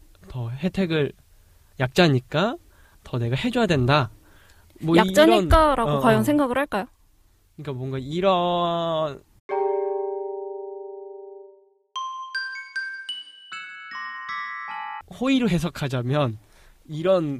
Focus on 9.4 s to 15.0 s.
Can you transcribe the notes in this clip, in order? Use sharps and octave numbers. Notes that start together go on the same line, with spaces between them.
G4 G#4 D5 G5 A#5
C6
G6
C#7
G6
F#7
E6 F#6 G#6 C#7 E7 F#7
C6 D6 A#6
D6 E6 G#6 A#6 B6 C#7
G#5 A5 F6 F#7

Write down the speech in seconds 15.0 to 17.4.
호의로 해석하자면 이런